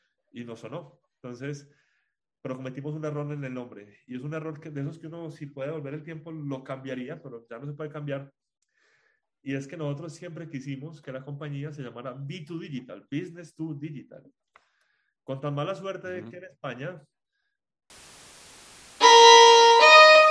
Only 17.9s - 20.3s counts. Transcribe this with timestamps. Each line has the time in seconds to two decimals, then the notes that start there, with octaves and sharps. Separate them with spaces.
19.01 A#4 B5
19.81 D#5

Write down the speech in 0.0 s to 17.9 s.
Y no sonó. Entonces, pero cometimos un error en el nombre. Y es un error que, de esos que uno, si puede volver el tiempo, lo cambiaría, pero ya no se puede cambiar. Y es que nosotros siempre quisimos que la compañía se llamara B2 Digital, Business to Digital. Con tan mala suerte de que en España